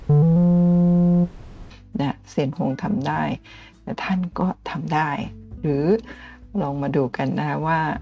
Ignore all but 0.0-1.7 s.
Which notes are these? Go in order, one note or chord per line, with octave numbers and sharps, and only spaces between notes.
D3
E3
F3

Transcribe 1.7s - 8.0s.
นะเซียนฮงทำได้แต่ท่านก็ทำได้หรือลองมาดูกันนะว่า